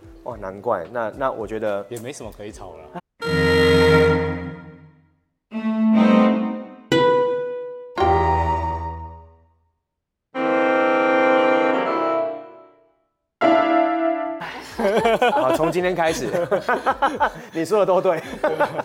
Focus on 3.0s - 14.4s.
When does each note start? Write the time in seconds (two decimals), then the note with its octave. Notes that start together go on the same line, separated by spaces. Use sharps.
3.22 F2 D#3 A#4
5.52 A3
5.94 G3 A3 B3 C4 D#4
6.92 B4
7.98 E2 F4 G4 A#5
10.36 D3 E3 G#3 A#3 C4
11.73 F#3 G3 A#3
11.86 A#2 D3 D4 E4 F#4 E5
13.41 D4 E4 E5 F5